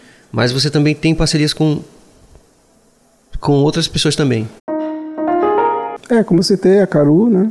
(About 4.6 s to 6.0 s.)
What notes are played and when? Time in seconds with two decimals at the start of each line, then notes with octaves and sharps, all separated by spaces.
4.68 D#4
5.18 D#4
5.27 F4
5.43 G#4
5.58 A#4